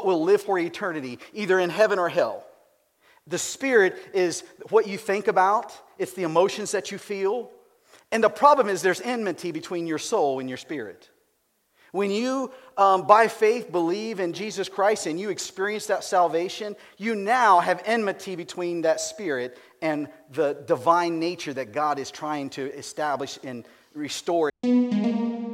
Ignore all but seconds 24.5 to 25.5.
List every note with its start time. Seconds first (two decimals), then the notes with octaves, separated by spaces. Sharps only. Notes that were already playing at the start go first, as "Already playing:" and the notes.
24.63 B3
24.91 G#3
25.04 A#3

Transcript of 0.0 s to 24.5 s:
will live for eternity, either in heaven or hell. The spirit is what you think about, it's the emotions that you feel. And the problem is there's enmity between your soul and your spirit. When you, um, by faith, believe in Jesus Christ and you experience that salvation, you now have enmity between that spirit and the divine nature that God is trying to establish and restore